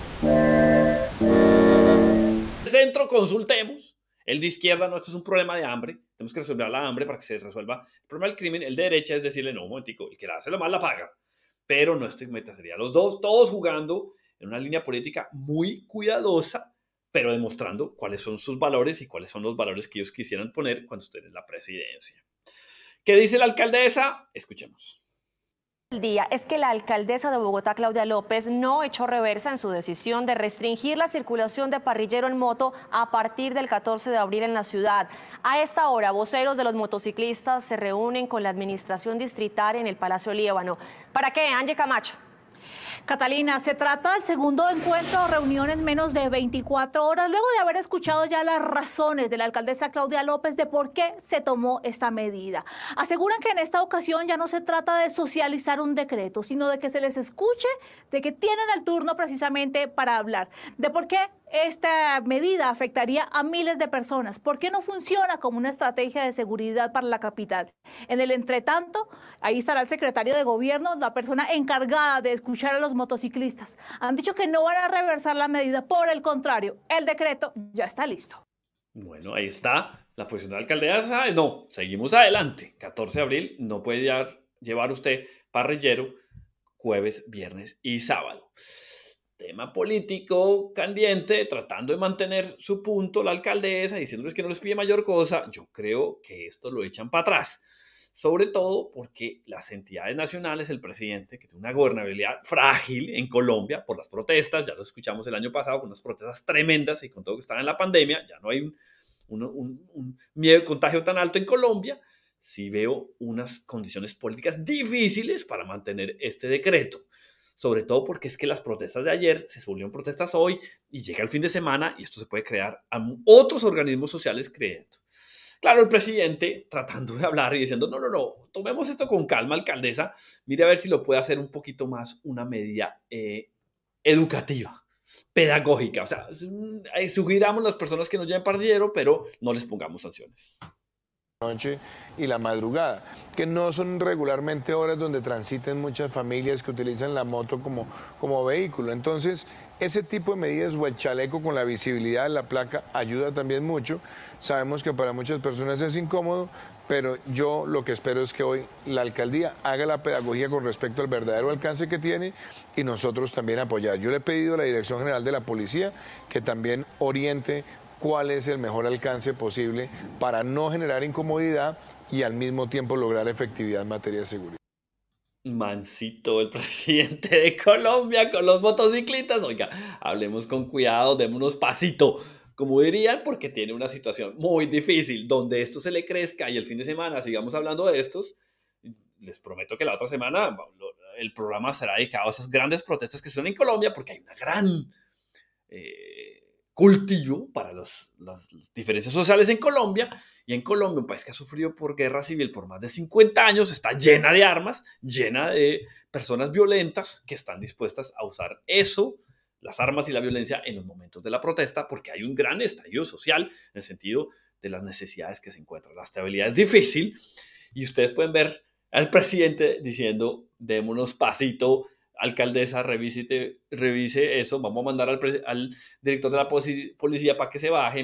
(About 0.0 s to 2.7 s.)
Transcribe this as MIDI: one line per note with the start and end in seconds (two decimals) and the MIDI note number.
0.22 0.99 39
0.22 1.03 72
0.22 1.03 74
0.22 1.03 76
1.21 2.22 42
1.21 2.47 45
1.21 2.26 74
1.21 2.26 75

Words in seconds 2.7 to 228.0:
centro, consultemos. El de izquierda, no, esto es un problema de hambre. Tenemos que resolver la hambre para que se resuelva el problema del crimen. El de derecha es decirle, no, un momentico, el que hace lo mal la paga. Pero no estigmatizaría. Los dos, todos jugando en una línea política muy cuidadosa, pero demostrando cuáles son sus valores y cuáles son los valores que ellos quisieran poner cuando estén en la presidencia. ¿Qué dice la alcaldesa? Escuchemos día es que la alcaldesa de Bogotá, Claudia López, no echó reversa en su decisión de restringir la circulación de parrillero en moto a partir del 14 de abril en la ciudad. A esta hora, voceros de los motociclistas se reúnen con la administración distrital en el Palacio Líbano. ¿Para qué, Angie Camacho? Catalina, se trata del segundo encuentro o reunión en menos de 24 horas, luego de haber escuchado ya las razones de la alcaldesa Claudia López de por qué se tomó esta medida. Aseguran que en esta ocasión ya no se trata de socializar un decreto, sino de que se les escuche, de que tienen el turno precisamente para hablar, de por qué esta medida afectaría a miles de personas. ¿Por qué no funciona como una estrategia de seguridad para la capital? En el entretanto, ahí estará el secretario de gobierno, la persona encargada de escuchar a los motociclistas. Han dicho que no van a reversar la medida, por el contrario, el decreto ya está listo. Bueno, ahí está la posición de la alcaldesa. No, seguimos adelante. 14 de abril no puede llevar usted parrillero jueves, viernes y sábado tema político candiente, tratando de mantener su punto la alcaldesa, diciéndoles que no les pide mayor cosa, yo creo que esto lo echan para atrás. Sobre todo porque las entidades nacionales, el presidente, que tiene una gobernabilidad frágil en Colombia por las protestas, ya lo escuchamos el año pasado con unas protestas tremendas y con todo que estaba en la pandemia, ya no hay un, un miedo de contagio tan alto en Colombia, sí veo unas condiciones políticas difíciles para mantener este decreto sobre todo porque es que las protestas de ayer se volvieron protestas hoy y llega el fin de semana y esto se puede crear a otros organismos sociales creyendo. Claro, el presidente tratando de hablar y diciendo, no, no, no, tomemos esto con calma, alcaldesa, mire a ver si lo puede hacer un poquito más una medida eh, educativa, pedagógica. O sea, sugiramos a las personas que no lleven parrillero, pero no les pongamos sanciones noche y la madrugada, que no son regularmente horas donde transiten muchas familias que utilizan la moto como, como vehículo. Entonces, ese tipo de medidas o el chaleco con la visibilidad de la placa ayuda también mucho. Sabemos que para muchas personas es incómodo, pero yo lo que espero es que hoy la alcaldía haga la pedagogía con respecto al verdadero alcance que tiene y nosotros también apoyar. Yo le he pedido a la Dirección General de la Policía que también oriente cuál es el mejor alcance posible para no generar incomodidad y al mismo tiempo lograr efectividad en materia de seguridad. Mancito, el presidente de Colombia con los motociclistas. Oiga, hablemos con cuidado, démonos pasito, como dirían, porque tiene una situación muy difícil donde esto se le crezca y el fin de semana sigamos hablando de estos. Les prometo que la otra semana el programa será dedicado a esas grandes protestas que son en Colombia porque hay una gran eh, cultivo para las diferencias sociales en Colombia. Y en Colombia, un país que ha sufrido por guerra civil por más de 50 años, está llena de armas, llena de personas violentas que están dispuestas a usar eso, las armas y la violencia en los momentos de la protesta, porque hay un gran estallido social en el sentido de las necesidades que se encuentran. La estabilidad es difícil y ustedes pueden ver al presidente diciendo, démonos pasito, alcaldesa, revise, revise eso, vamos a mandar al, director de la policía para que se baje,